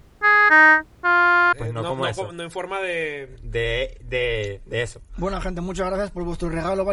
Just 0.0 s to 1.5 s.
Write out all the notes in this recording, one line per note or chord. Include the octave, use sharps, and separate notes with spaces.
G#4
D#4
F4